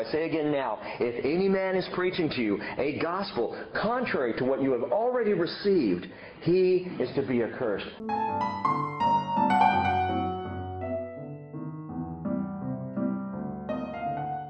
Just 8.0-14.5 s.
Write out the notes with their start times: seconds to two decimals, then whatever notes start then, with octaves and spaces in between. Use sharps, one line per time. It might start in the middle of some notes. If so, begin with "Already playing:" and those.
Already playing: A3
8.09 G#5
8.16 A5
8.28 G2
8.41 B5
8.65 D3 C6
9.00 G1 A#5
9.37 G3 A5
9.50 F#5
9.61 G5
9.72 F#2
9.85 F#5
10.09 F#3
10.45 F#2
10.81 B3 E5
11.16 D3
11.53 D#3
11.89 E2
12.25 G3
12.61 C3
12.97 G3
13.33 D2
13.69 A#3 D#5
13.94 F5
14.05 D3
14.17 F#5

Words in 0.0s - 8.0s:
I say again now, if any man is preaching to you a gospel contrary to what you have already received, he is to be accursed.